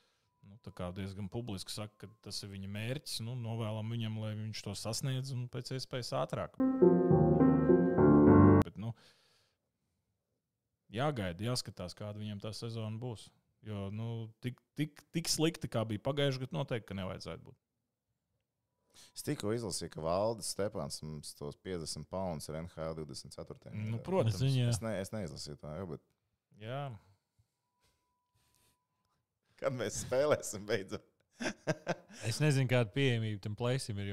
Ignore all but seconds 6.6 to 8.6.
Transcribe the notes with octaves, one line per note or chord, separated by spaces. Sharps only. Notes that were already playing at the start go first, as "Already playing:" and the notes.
Already playing: C4
F3
D#2
C4
F3
D2
G1